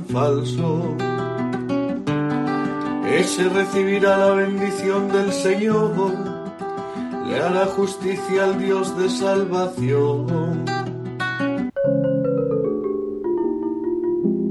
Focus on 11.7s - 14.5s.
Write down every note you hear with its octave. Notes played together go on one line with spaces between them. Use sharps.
C#5
C#3 E3 G#3 C#4 C5
C5
B4
A#4
A4
A3 D4 F#4 G#4
G4
F4
E4
A#3 D#4 G4
E4
F4
F4
F3 G#3 C4 E4 G4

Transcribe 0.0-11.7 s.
falso. Ese recibirá la bendición del Señor, le hará justicia al Dios de salvación.